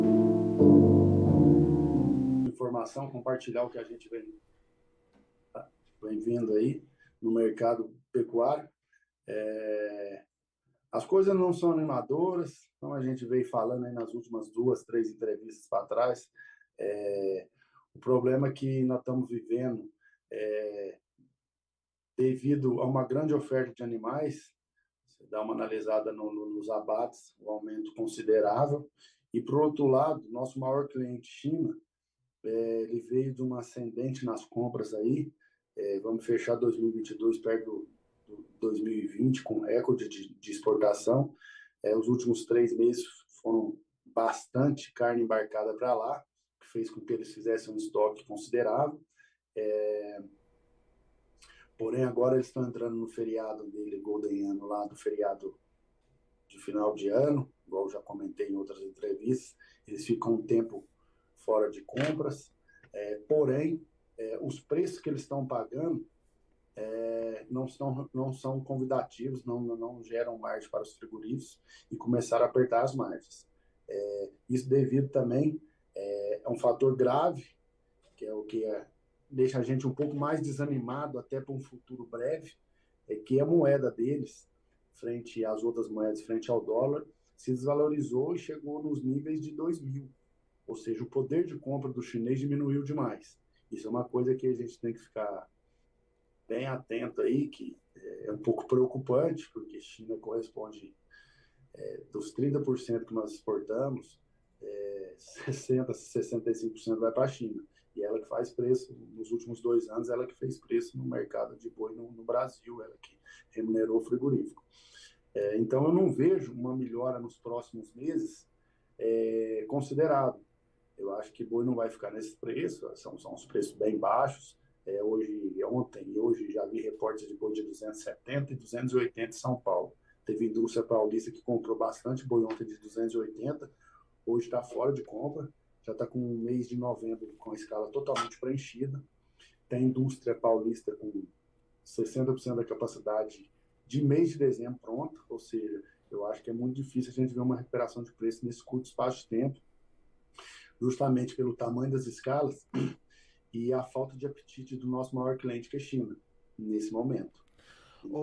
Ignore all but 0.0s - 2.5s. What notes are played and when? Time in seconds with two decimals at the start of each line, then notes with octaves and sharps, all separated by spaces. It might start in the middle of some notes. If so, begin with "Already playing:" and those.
Already playing: A2 F3 A3 D#4
0.58 G1 G2 F3 A3
1.26 D#2 D3 F3
1.94 C3 G3 C4